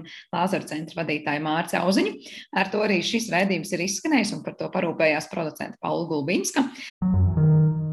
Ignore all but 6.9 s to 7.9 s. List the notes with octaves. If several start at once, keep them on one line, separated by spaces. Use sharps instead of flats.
F#3
F#2
E3
D#3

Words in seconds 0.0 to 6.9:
un Lāzara centra vadītāju Mārci Auziņu. Ar to arī šis raidījums ir izskanējis, un par to parūpējās producenta Paula Gulbinska.